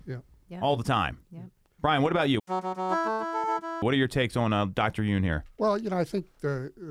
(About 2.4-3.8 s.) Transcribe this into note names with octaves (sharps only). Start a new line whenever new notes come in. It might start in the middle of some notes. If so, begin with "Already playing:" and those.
F#3
F#3
F#3
E4
A3
E4
A4
E4
E4